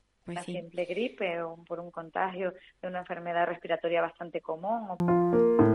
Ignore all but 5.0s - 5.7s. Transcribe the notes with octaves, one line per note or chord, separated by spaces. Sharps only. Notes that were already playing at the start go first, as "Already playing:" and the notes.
Already playing: F3
F4
A#3
A2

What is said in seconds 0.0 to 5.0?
pues una simple gripe o por un contagio de una enfermedad respiratoria bastante común o